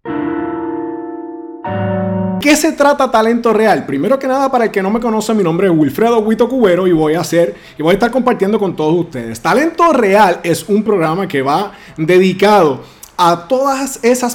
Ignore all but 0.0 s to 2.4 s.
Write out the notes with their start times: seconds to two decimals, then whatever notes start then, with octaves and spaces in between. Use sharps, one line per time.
0.05 D4 E4 F4 A#4
1.64 G#2 F#3 G3 D5 F#5 A#5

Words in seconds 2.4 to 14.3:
qué se trata Talento Real? Primero que nada, para el que no me conoce, mi nombre es Wilfredo Huito Cubero y voy a hacer y voy a estar compartiendo con todos ustedes. Talento Real es un programa que va dedicado a todas esas